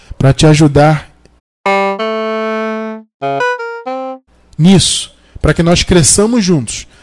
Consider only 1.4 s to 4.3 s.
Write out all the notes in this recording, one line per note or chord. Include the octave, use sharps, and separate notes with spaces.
G3
A3
C#3
B4
A#4
C4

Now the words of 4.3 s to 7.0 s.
nisso, para que nós cresçamos juntos.